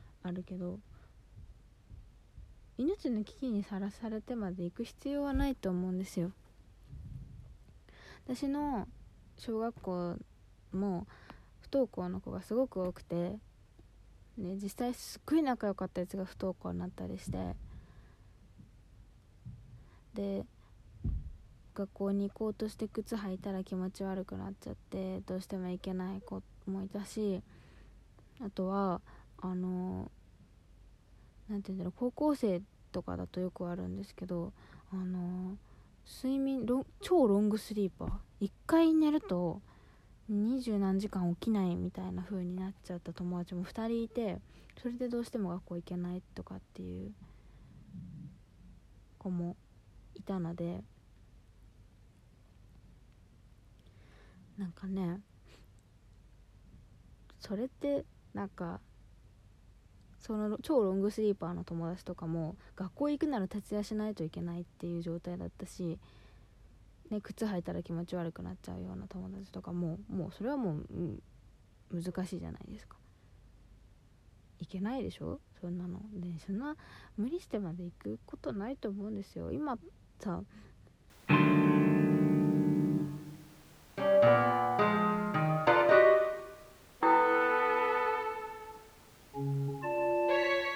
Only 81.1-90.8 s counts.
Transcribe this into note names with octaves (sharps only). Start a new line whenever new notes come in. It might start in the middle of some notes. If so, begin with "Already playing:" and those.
G2 D3 D#3 F#3 A3 C6
G3 C#4
A#2 B3
F3 G#3
D#3
F4 A4 B4 D5 F5 A#5
F#4 G4 B4 D#5
B3 E4 A4 B4 G5 D#6
C#3 C#4
F4 D5 A5
C#5 C#6 B6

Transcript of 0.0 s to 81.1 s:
あるけど命の危機にさらされてまで行く必要はないと思うんですよ。私の小学校も不登校の子がすごく多くて、ね、実際すっごい仲良かったやつが不登校になったりしてで学校に行こうとして靴履いたら気持ち悪くなっちゃってどうしても行けない子もいたしあとはあの何て言うんだろう高校生とかだとよくあるんですけどあの睡眠ロ超ロングスリーパー。1回寝ると 二十何時間起きないみたいな風になっちゃった友達も2人いて それでどうしても学校行けないとかっていう子もいたのでなんかねそれってなんかその超ロングスリーパーの友達とかも学校行くなら徹夜しないといけないっていう状態だったし、ね、靴履いたら気持ち悪くなっちゃうような友達とかももうそれはもう、うん、難しいじゃないですか。いけないでしょ？そんなの。でそんな無理してまで行くことないと思うんですよ。今さ